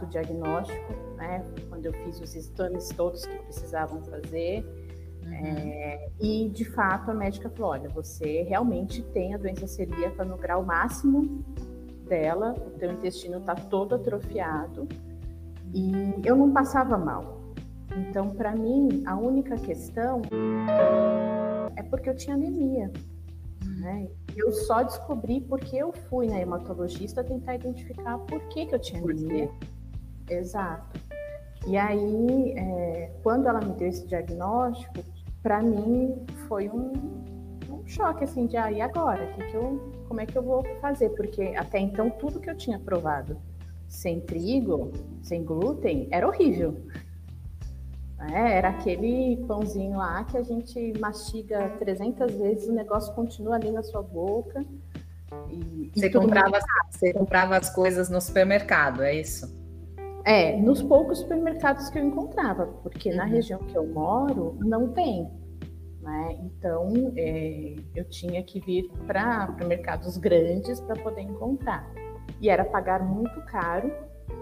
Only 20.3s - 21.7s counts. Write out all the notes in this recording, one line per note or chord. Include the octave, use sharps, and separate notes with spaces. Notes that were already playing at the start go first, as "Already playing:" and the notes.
Already playing: A2 F#3 A3 A4
D#5
A2 F#3 A3 C#5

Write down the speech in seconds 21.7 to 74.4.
é porque eu tinha anemia. Né? Eu só descobri porque eu fui na hematologista tentar identificar por que, que eu tinha anemia. Exato. E aí, é, quando ela me deu esse diagnóstico, para mim foi um, um, choque assim de ah, e agora? Que que eu, como é que eu vou fazer? Porque até então tudo que eu tinha provado sem trigo, sem glúten, era horrível. É, era aquele pãozinho lá que a gente mastiga 300 vezes, o negócio continua ali na sua boca. E, você, comprava, você comprava as coisas no supermercado, é isso? É, nos poucos supermercados que eu encontrava, porque uhum. na região que eu moro não tem. Né? Então é, eu tinha que vir para mercados grandes para poder encontrar. E era pagar muito caro